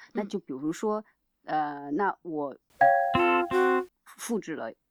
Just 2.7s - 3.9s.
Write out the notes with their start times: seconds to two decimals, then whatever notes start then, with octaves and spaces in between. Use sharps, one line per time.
2.81 C#5 F5 G5 G#6
3.15 C4 F4 A4
3.51 C4 F#4